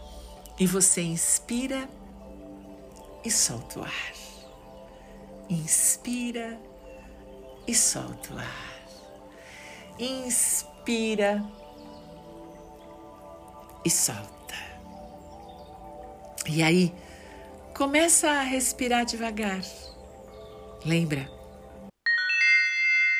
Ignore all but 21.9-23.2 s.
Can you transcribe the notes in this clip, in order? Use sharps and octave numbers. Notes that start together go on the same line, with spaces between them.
A#6
F#6
E7
C7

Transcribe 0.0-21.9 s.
e você inspira e solta o ar. Inspira e solta o ar. Inspira e solta. E aí, começa a respirar devagar. Lembra,